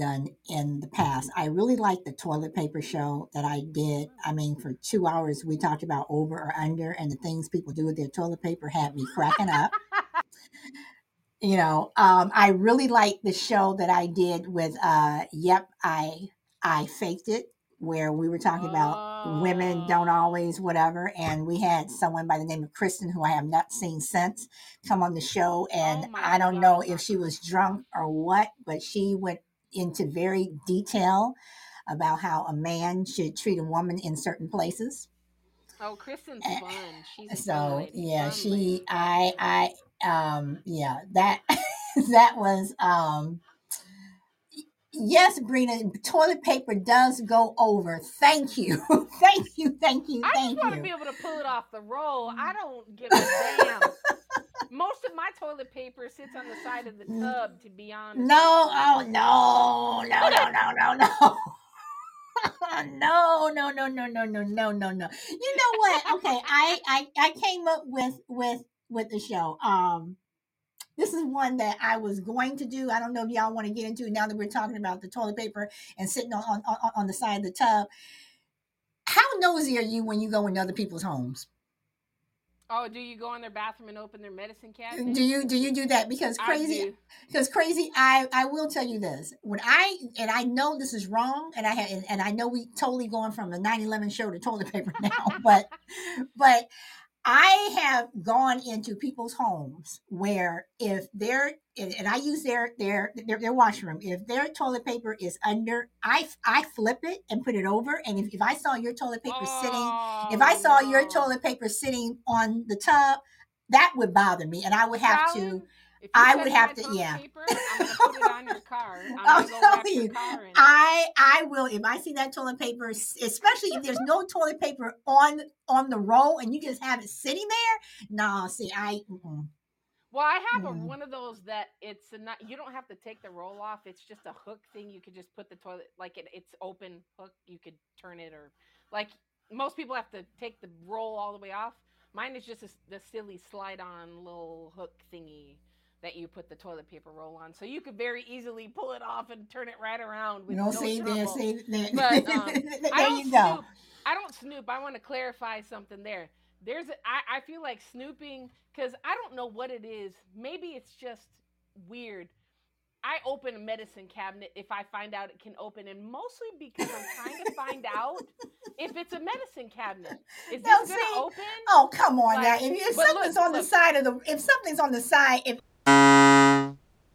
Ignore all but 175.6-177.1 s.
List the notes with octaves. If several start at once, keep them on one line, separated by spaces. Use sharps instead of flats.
C#3